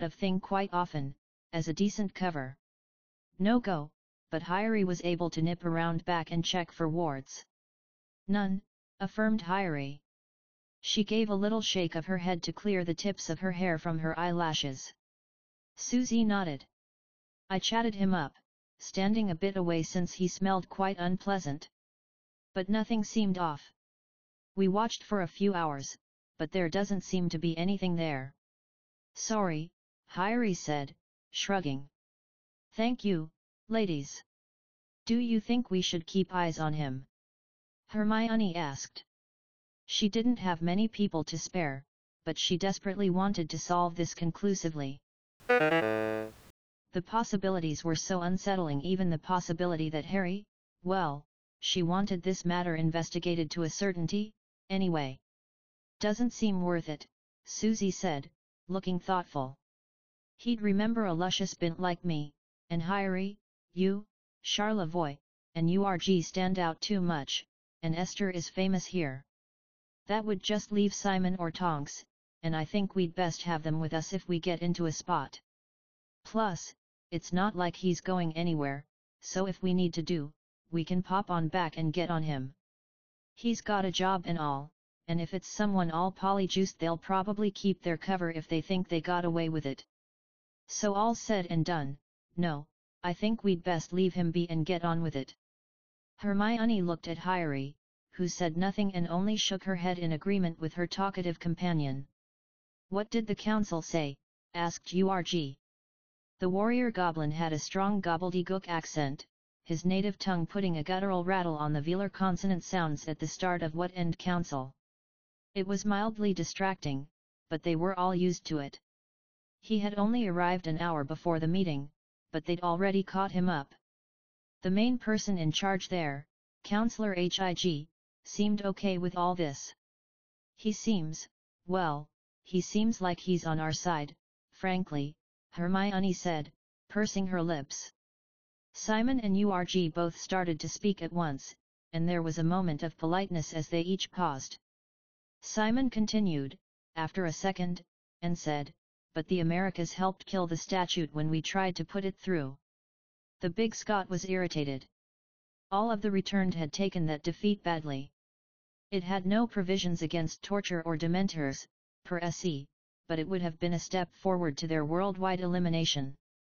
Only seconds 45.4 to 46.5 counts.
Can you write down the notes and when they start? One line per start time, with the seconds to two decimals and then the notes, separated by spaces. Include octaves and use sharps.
45.50 B3
45.60 D#3
45.71 E3
45.81 A2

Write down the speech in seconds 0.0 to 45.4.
of thing quite often, as a decent cover. No go, but Hyrie was able to nip around back and check for wards. None, affirmed Hyrie. She gave a little shake of her head to clear the tips of her hair from her eyelashes. Susie nodded. I chatted him up, standing a bit away since he smelled quite unpleasant. But nothing seemed off. We watched for a few hours, but there doesn't seem to be anything there. Sorry, Hyrie said, shrugging. Thank you, ladies. Do you think we should keep eyes on him? Hermione asked. She didn't have many people to spare, but she desperately wanted to solve this conclusively.